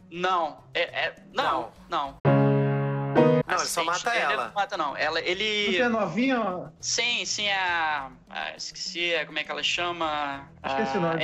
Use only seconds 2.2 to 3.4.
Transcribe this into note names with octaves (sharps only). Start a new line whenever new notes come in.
C#3 G#3 C#4
D#3 B3 D#4